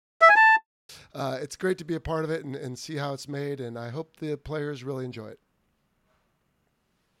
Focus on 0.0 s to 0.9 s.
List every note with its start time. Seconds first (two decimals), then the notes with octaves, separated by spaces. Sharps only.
0.22 E5
0.29 G#5
0.36 A5